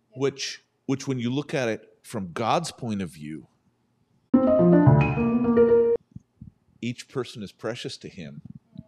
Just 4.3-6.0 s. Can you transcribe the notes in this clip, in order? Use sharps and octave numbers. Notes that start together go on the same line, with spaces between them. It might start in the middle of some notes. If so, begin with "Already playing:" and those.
C4
D#5
F3
D4
D2
D#7
A#3
B3
A#3
A#4
A#4